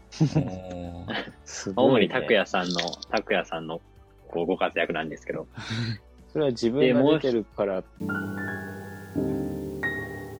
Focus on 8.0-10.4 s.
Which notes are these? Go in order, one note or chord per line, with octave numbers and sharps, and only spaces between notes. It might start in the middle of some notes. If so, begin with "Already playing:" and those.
Already playing: G2 E3 A3 D4
F6
F#6
A6
G#6
D#2 D3 G3 C4 D#4
A#6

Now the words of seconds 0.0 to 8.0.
すごい、ね。主に拓也さんの、拓也さんのこうご活躍なんですけど。それは自分が出てるからっ